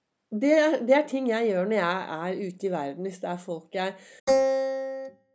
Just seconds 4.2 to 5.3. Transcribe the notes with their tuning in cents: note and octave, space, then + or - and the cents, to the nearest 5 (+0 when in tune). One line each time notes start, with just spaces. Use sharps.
C4 +35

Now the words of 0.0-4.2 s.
det, det, er ting jeg gjør når jeg er ute i verden. Hvis det er folk jeg